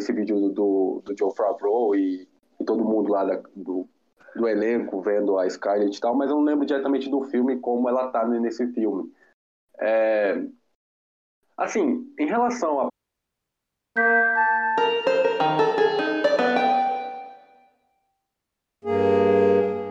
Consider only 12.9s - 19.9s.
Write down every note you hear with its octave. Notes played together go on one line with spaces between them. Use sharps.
A#3 G6 B6
A5
A#4
C5
A#4
D#3
A4
G#4
D#4
D5
B3
G5
G2 A#3 G#4